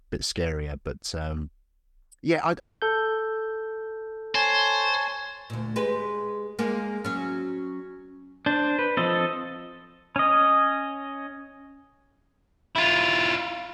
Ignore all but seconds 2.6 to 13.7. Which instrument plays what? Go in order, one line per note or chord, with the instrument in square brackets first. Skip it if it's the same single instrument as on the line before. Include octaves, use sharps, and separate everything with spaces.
[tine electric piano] A4 G6
[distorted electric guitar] C5 [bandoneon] C#5 G#5 A5
[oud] D2 A#2
G#3 G4 B4
G#3 A#3
F#3 C#4
[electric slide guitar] D4 [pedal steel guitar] C5
[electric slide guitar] B4
[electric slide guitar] F3 C4 [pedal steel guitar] A4 D#5
[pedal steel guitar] C#4 D#5
[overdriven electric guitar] E4 F4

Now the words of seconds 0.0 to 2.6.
bit scarier. But um, yeah, I,